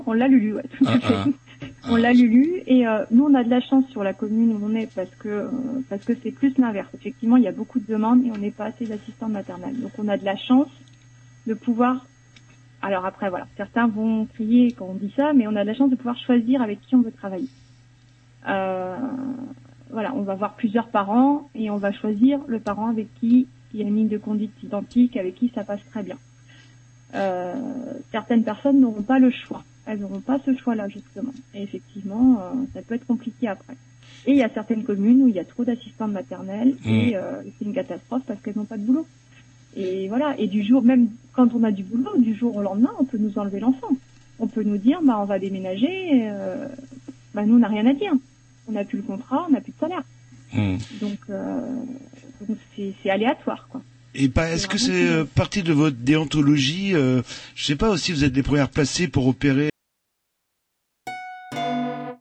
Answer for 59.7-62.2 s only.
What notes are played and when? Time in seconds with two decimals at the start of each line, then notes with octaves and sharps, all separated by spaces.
61.07 F#5
61.52 D3 B3 F5